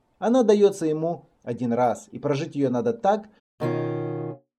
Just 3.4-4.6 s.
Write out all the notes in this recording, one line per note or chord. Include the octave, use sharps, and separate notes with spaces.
B2 D#3 C#4 F4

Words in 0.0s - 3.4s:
Она дается ему один раз, и прожить ее надо так,